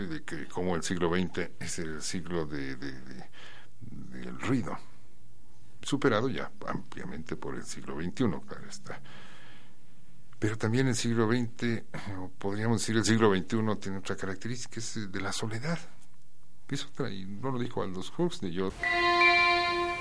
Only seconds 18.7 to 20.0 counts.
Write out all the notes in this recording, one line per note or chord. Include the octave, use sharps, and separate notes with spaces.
F4 B6
D7